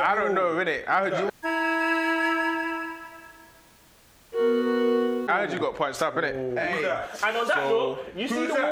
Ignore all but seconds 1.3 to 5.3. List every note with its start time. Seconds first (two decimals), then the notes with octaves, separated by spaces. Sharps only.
1.42 E4 A#5 G#6
4.33 B3 F#4 A#4
4.63 A#4